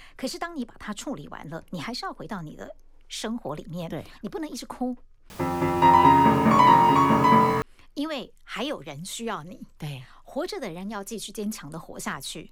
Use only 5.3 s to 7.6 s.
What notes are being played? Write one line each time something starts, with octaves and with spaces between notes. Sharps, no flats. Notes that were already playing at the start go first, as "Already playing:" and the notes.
F2
F2
F2 A#5
B5
C#3 A#5
F1
F1
C#6
B5
F2 A#5
C#3
C#6
F1
B5
F1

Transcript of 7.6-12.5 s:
因为还有人需要你，对，活着的人要继续坚强的活下去。